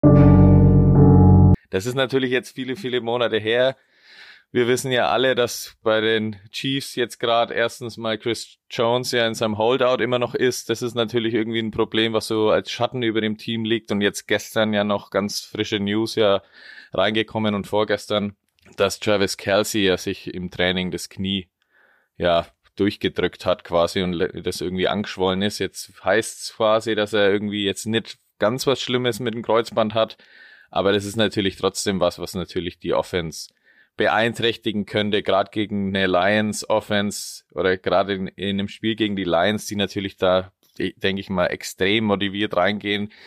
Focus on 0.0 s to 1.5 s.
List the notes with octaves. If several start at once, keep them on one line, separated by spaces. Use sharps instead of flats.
F#1 F#2 D3 D4
F#1 F#2 D3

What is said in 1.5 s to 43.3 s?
Das ist natürlich jetzt viele, viele Monate her. Wir wissen ja alle, dass bei den Chiefs jetzt gerade erstens mal Chris Jones ja in seinem Holdout immer noch ist. Das ist natürlich irgendwie ein Problem, was so als Schatten über dem Team liegt. Und jetzt gestern ja noch ganz frische News ja reingekommen und vorgestern, dass Travis Kelsey ja sich im Training das Knie ja durchgedrückt hat quasi und das irgendwie angeschwollen ist. Jetzt heißt es quasi, dass er irgendwie jetzt nicht ganz was Schlimmes mit dem Kreuzband hat. Aber das ist natürlich trotzdem was, was natürlich die Offense beeinträchtigen könnte, gerade gegen eine Lions Offense oder gerade in, in einem Spiel gegen die Lions, die natürlich da, denke ich mal, extrem motiviert reingehen.